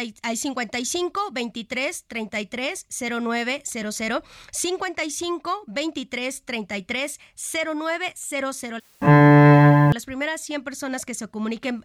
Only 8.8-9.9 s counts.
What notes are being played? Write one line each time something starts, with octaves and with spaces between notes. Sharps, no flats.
D3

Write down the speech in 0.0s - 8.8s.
y- al 55 23 33 0900 55 23 33 0900.